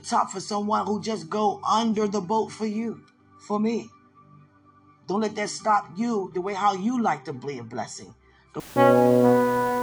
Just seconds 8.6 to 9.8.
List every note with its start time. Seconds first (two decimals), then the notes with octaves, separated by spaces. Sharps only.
8.76 B2 C#4
9.24 B3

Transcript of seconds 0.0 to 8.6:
top for someone who just go under the boat for you, for me. Don't let that stop you the way how you like to be a blessing, the